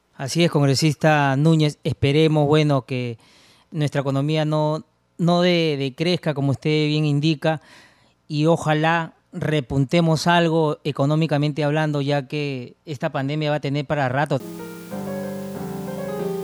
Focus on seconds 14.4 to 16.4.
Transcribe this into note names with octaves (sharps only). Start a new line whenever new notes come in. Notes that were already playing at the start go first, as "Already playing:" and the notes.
Already playing: A2 F3 G#3
A#4
G2 D3 G3 C5
C#5
C5
F2 D3 G3
C5
C#5
G#4
F3 G#3 G4